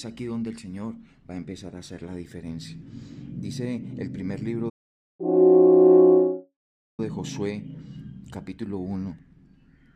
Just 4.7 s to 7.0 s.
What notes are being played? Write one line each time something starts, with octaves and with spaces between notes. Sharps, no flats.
F3 C#4 D#4 F#4